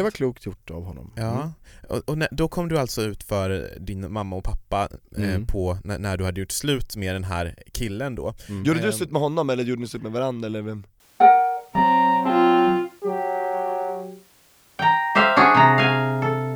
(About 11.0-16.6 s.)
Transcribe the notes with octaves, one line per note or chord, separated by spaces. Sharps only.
A#4 D5 F#5
F#3 C4 D5 A#5
C4 F4 A5
F#3 G4
G5 A#5
G4 C5 E5 F5
D4 F#4 G#4
C3 A#5
F5 G#5
A4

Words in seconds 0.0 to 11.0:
det var klokt gjort av honom. Ja, Mm. och, och när, då kom du alltså ut för din mamma och pappa eh, Mm. på, när, när du hade gjort slut med den här killen då. Mm. Gjorde du Ehm. slut med honom eller gjorde ni slut med varandra eller vem?